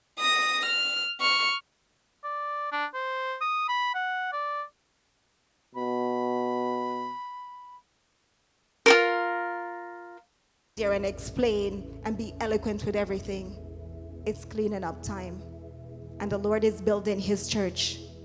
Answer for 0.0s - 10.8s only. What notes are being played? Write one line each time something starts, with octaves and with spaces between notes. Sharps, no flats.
D#6 A#6
F6
C#6 F6
D5
D4
C5
D#6
B5
F#5
D5
B2 B5
F4 A4 A#4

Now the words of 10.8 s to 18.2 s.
there and explain and be eloquent with everything. It's cleaning up time. And the Lord is building His church,